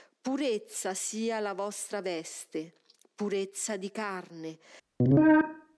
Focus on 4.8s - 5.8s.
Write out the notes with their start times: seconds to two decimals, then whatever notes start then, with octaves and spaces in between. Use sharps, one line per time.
5.00 B2
5.06 C3
5.11 C#3
5.17 D#4